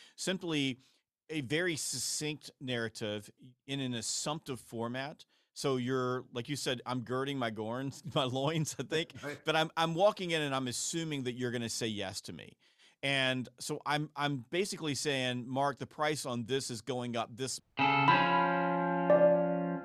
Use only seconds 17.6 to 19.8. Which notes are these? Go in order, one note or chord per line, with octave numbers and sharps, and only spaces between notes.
C#3 A4
F3 C#4 B5
D5